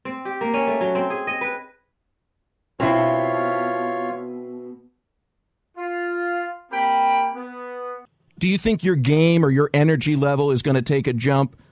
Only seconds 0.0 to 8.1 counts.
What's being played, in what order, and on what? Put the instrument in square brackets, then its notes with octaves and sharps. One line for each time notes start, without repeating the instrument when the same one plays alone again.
[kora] C4
G4
A#3
C#4
A3
F#3
C4
G#4
D#5
B4
[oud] B2 [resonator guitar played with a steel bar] C4 E4 [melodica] F4 C#5
[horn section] F4
A#3 C4 G4 G5 B5
B3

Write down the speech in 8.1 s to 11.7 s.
Do you think your game or your energy level is going to take a jump